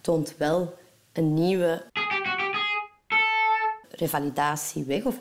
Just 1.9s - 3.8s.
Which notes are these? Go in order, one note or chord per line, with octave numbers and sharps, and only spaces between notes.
G#4
G4
F#4
G4
G#4
A4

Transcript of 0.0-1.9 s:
toont wel een nieuwe